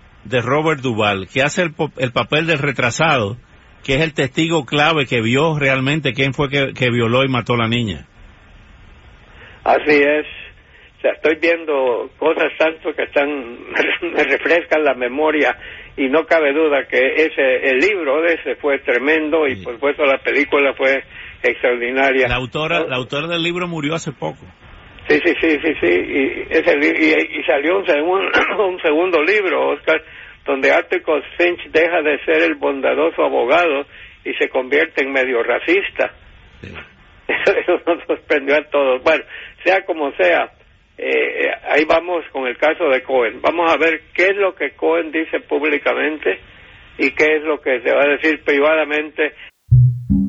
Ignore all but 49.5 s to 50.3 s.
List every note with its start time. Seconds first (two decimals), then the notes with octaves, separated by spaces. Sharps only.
49.71 B2
50.10 G3 C#4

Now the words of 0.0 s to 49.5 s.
de Robert Duvall, que hace el, el papel del retrasado, que es el testigo clave que vio realmente quién fue que, que violó y mató a la niña. Así es sea, estoy viendo cosas tanto que están, me refrescan la memoria y no cabe duda que ese, el libro de ese fue tremendo y por supuesto la película fue extraordinaria. La autora, la autora del libro murió hace poco. Sí, sí, sí, sí, sí, y, ese, y, y salió un, segundo, un segundo libro, Oscar, donde Atticus Finch deja de ser el bondadoso abogado y se convierte en medio racista. Eso, nos sorprendió a todos. Bueno, sea como sea, eh, ahí vamos con el caso de Cohen. Vamos a ver qué es lo que Cohen dice públicamente y qué es lo que se va a decir privadamente,